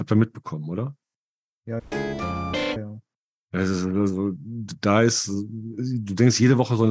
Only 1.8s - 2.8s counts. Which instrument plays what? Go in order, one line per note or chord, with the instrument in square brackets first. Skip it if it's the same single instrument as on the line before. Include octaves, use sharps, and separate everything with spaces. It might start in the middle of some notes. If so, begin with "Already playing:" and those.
[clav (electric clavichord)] C#2 D3 [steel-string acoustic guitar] E4 [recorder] G#4
[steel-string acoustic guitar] F2 C#3 [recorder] D6
[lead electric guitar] B3 C5 [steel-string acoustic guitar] C#4 D4 B4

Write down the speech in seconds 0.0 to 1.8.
Habt ihr mitbekommen, oder? Ja,